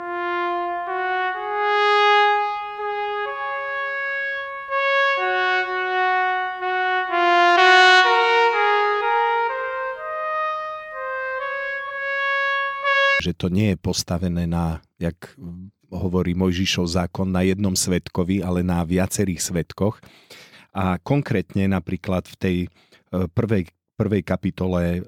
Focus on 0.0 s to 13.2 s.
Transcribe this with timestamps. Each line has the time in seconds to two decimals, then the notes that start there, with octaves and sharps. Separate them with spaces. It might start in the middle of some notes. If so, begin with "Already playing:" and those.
Already playing: F4
0.88 F#4
1.36 G#4
2.79 G#4
3.27 C#5
4.70 C#5
5.19 F#4
5.67 F#4
6.62 F#4
7.11 F4
7.57 F#4
8.06 A#4
8.54 G#4
9.02 A#4
9.49 C5
9.97 D#5
10.94 C5
11.40 C#5
11.88 C#5
12.84 C#5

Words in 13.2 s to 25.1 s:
že to nie je postavené na, jak hovorí Mojžišov zákon, na jednom svetkovi, ale na viacerých svetkoch. A konkrétne napríklad v tej e, prvej, prvej kapitole